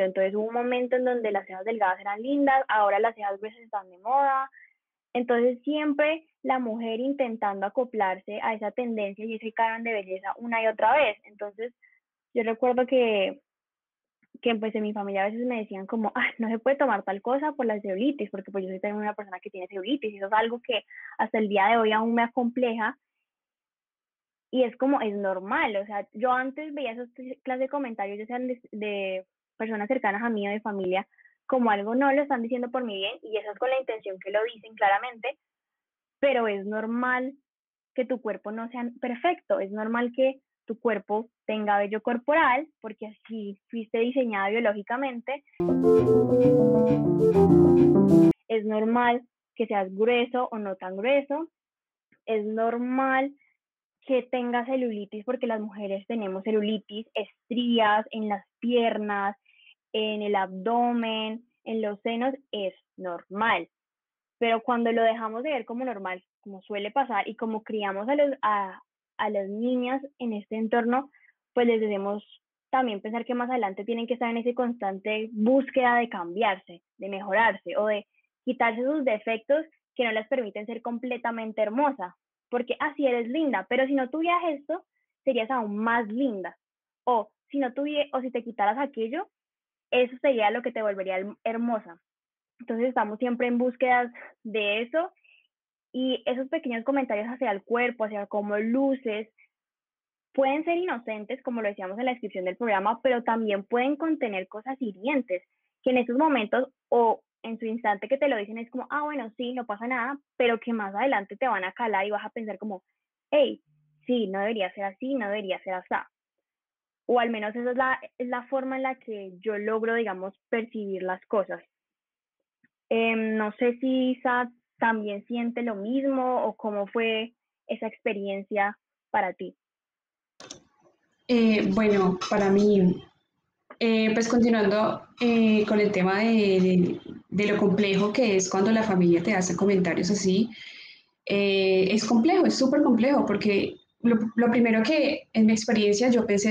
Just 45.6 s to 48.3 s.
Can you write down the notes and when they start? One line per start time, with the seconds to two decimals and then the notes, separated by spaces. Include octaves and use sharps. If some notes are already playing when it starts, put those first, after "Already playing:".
Already playing: F3 F4
45.69 C4
45.83 F4 A4
45.99 B2
46.06 A4
46.14 B3
46.29 C4 B4
46.44 D3
46.59 A3
46.74 A3
46.90 D3
47.05 F3
47.20 F3 A4
47.34 F2 G4
47.49 D3 F4
47.65 C4
47.80 D3
47.95 G3
48.10 E3 E4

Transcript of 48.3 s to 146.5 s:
es normal que seas grueso o no tan grueso, es normal que tenga celulitis, porque las mujeres tenemos celulitis, estrías en las piernas, en el abdomen, en los senos, es normal. Pero cuando lo dejamos de ver como normal, como suele pasar, y como criamos a, los, a, a las niñas en este entorno, pues les debemos también pensar que más adelante tienen que estar en esa constante búsqueda de cambiarse, de mejorarse o de quitarse sus defectos que no les permiten ser completamente hermosa, porque así eres linda, pero si no tuvieras esto, serías aún más linda. O si no tuvieras, o si te quitaras aquello, eso sería lo que te volvería hermosa. Entonces estamos siempre en búsquedas de eso y esos pequeños comentarios hacia el cuerpo, hacia cómo luces, pueden ser inocentes, como lo decíamos en la descripción del programa, pero también pueden contener cosas hirientes, que en esos momentos o en su instante que te lo dicen es como, ah, bueno, sí, no pasa nada, pero que más adelante te van a calar y vas a pensar como, hey, sí, no debería ser así, no debería ser así. O al menos esa es la, la forma en la que yo logro, digamos, percibir las cosas. Em, no sé si Isa también siente lo mismo o cómo fue esa experiencia para ti. Eh, bueno, para mí eh, pues continuando eh, con el tema de, lo complejo que es cuando la familia te hace comentarios así, eh, es complejo, es súper complejo, porque lo, primero que en mi experiencia yo pensé